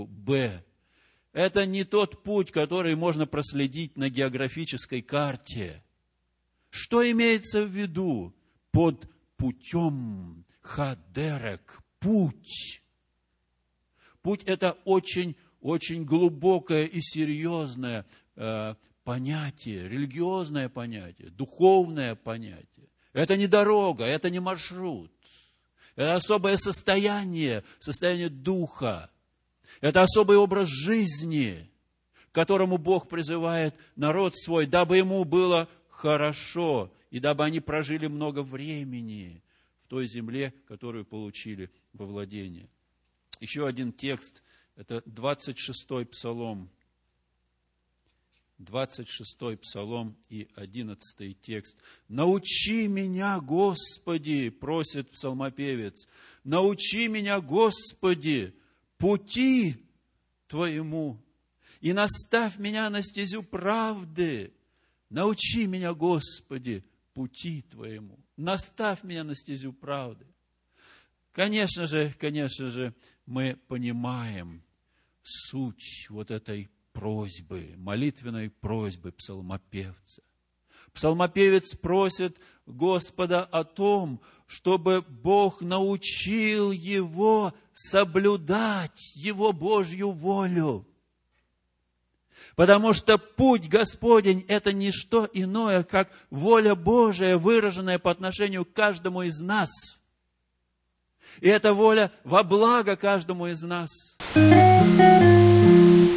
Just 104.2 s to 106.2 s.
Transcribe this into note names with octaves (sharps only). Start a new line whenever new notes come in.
G#2 D#4
F4
F#4
F3 G#3
F#4
G#2 F4
F3 G#3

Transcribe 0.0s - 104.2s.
Б. Это не тот путь, который можно проследить на географической карте. Что имеется в виду под путем хадерек, путь? Путь– это очень, очень глубокое и серьезное э, понятие, религиозное понятие, духовное понятие. Это не дорога, это не маршрут. Это особое состояние, состояние духа. Это особый образ жизни, к которому Бог призывает народ свой, дабы ему было хорошо, и дабы они прожили много времени в той земле, которую получили во владение. Еще один текст, это 26-й псалом. 26-й псалом и 11 текст. «Научи меня, Господи!»– просит псалмопевец. «Научи меня, Господи, пути Твоему, и наставь меня на стезю правды, Научи меня, Господи, пути Твоему. Наставь меня на стезю правды. Конечно же, конечно же, мы понимаем суть вот этой просьбы, молитвенной просьбы псалмопевца. Псалмопевец просит Господа о том, чтобы Бог научил его соблюдать Его Божью волю. Потому что путь Господень– это не что иное, как воля Божия, выраженная по отношению к каждому из нас. И эта воля во благо каждому из нас.